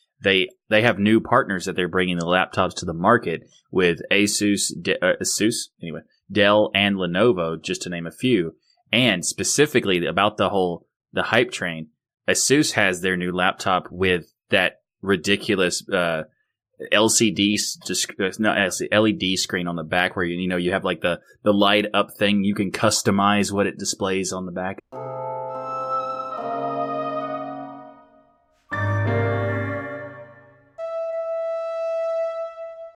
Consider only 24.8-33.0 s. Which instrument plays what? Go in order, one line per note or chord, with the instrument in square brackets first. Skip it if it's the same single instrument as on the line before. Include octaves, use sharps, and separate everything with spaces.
[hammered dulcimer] C3 G#4 A4
[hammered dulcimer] C4 [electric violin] E6
[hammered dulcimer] C#3 A#3 [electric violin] D#5
[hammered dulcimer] F#5
[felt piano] G#1 A6 [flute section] D#4 D6
[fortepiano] C3 A#3 [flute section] C#4 D5
[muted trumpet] E5
E5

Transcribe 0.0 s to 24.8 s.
they they have new partners that they're bringing the laptops to the market with Asus, De- uh, Asus anyway, Dell and Lenovo, just to name a few. And specifically about the whole the hype train, Asus has their new laptop with that ridiculous uh, LCD uh, not LCD, LED screen on the back where you you know you have like the the light up thing you can customize what it displays on the back